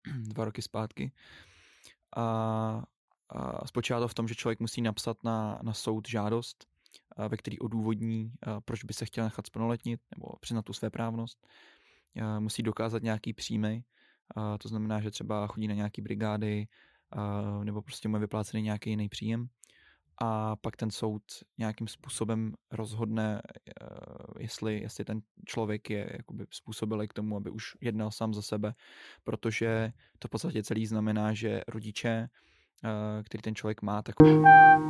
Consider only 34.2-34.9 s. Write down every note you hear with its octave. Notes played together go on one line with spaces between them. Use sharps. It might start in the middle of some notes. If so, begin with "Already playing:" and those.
Already playing: D#3
G5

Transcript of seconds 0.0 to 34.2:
dva roky zpátky. A, a spočívá to v tom, že člověk musí napsat na, na soud žádost, ve který odůvodní, proč by se chtěl nechat splnoletnit nebo přiznat tu své právnost. Musí dokázat nějaký příjmy, to znamená, že třeba chodí na nějaký brigády nebo prostě mu je vyplácený nějaký jiný příjem a pak ten soud nějakým způsobem rozhodne, eh, jestli, jestli ten člověk je jakoby způsobilý k tomu, aby už jednal sám za sebe, protože to v podstatě celý znamená, že rodiče, eh, který ten člověk má, tak